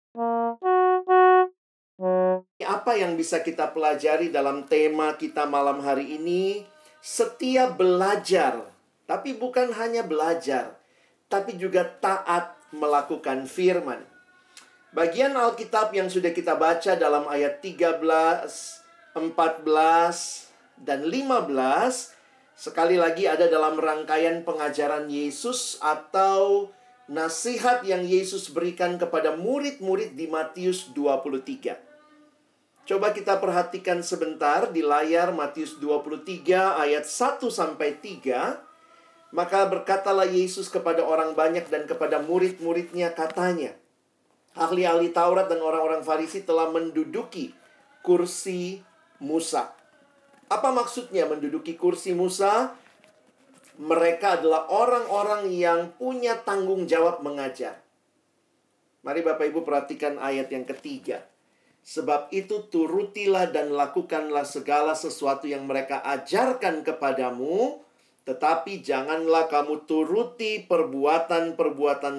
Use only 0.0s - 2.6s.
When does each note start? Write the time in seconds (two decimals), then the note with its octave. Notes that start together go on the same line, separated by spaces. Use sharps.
0.18 A#3
0.64 F#4
1.09 F#4
2.01 F#3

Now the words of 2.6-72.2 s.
apa yang bisa kita pelajari dalam tema kita malam hari ini? Setiap belajar, tapi bukan hanya belajar, tapi juga taat melakukan firman. Bagian Alkitab yang sudah kita baca dalam ayat 13, 14, dan 15 sekali lagi ada dalam rangkaian pengajaran Yesus atau nasihat yang Yesus berikan kepada murid-murid di Matius 23. Coba kita perhatikan sebentar di layar Matius 23 ayat 1 sampai 3. Maka berkatalah Yesus kepada orang banyak dan kepada murid-muridnya katanya, ahli-ahli Taurat dan orang-orang Farisi telah menduduki kursi Musa. Apa maksudnya menduduki kursi Musa? mereka adalah orang-orang yang punya tanggung jawab mengajar. Mari Bapak Ibu perhatikan ayat yang ketiga. Sebab itu turutilah dan lakukanlah segala sesuatu yang mereka ajarkan kepadamu, tetapi janganlah kamu turuti perbuatan-perbuatan